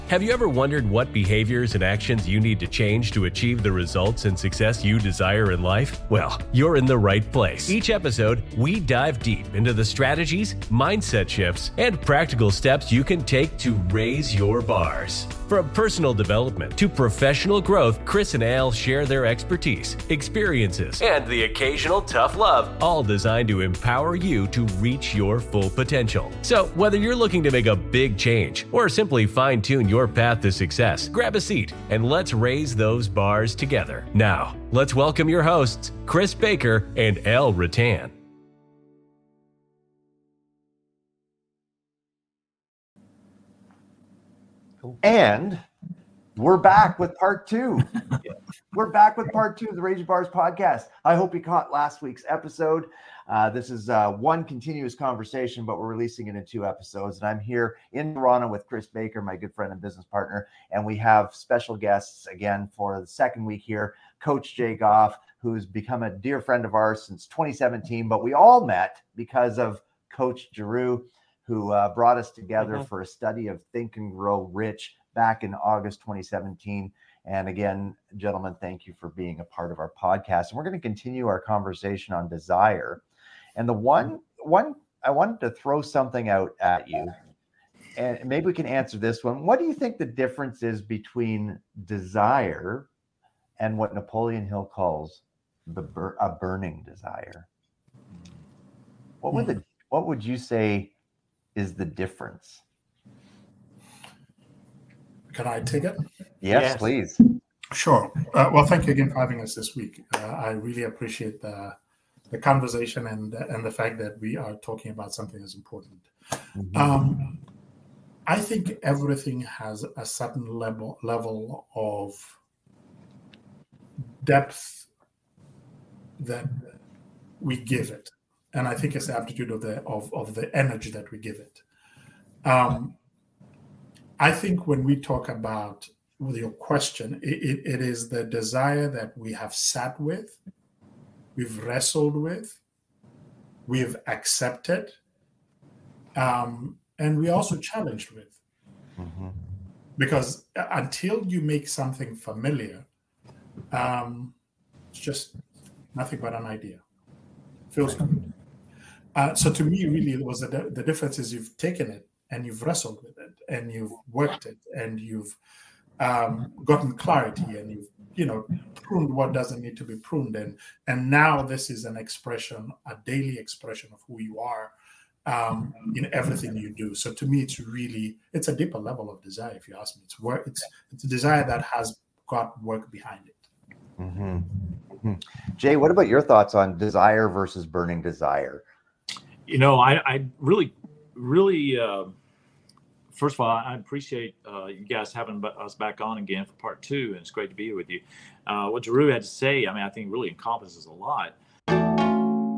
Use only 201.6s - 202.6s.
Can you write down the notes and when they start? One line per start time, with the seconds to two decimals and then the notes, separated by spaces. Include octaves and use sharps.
201.68 E2 A3 F#4 D5 A5
201.98 C#4 F4